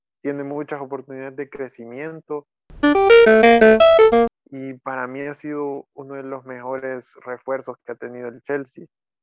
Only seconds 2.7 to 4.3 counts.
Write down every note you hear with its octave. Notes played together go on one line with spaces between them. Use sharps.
D4
G4
A#4
A3
A#3
A3
E5
A4
A#3